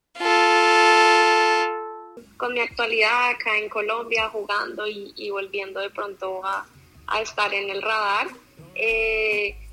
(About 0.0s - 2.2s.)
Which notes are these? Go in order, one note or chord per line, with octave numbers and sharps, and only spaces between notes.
F4 A4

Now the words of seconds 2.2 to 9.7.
con mi actualidad acá en Colombia, jugando y, volviendo de pronto a, a, estar en el radar. Eh,